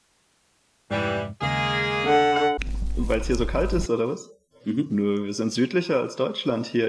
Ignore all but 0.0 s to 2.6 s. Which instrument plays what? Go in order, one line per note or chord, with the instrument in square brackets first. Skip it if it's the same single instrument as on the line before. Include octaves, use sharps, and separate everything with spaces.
[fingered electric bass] F1 G#2 [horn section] E3 G3
[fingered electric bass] D#2 C#3 [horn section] G#3 A#3 G#4
[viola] D3 F#5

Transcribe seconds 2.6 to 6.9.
Weil es hier so kalt ist, oder was? Mhm. Nö, wir sind südlicher als Deutschland hier.